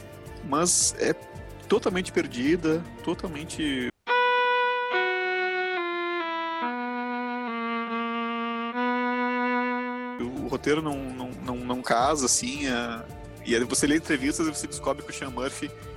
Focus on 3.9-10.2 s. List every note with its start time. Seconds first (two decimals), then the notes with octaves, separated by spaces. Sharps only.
4.07 B4
4.91 F#4
5.77 F4
6.19 E4
6.62 B3
7.47 A#3
7.89 A#3
8.74 B3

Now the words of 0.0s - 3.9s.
Mas é totalmente perdida, totalmente.